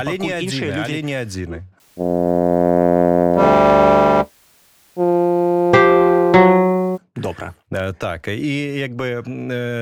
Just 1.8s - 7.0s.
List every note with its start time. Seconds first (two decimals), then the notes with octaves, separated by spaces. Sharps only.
1.99 F2
3.36 D2 G3
4.99 F3
5.73 G4 C5
6.34 F#3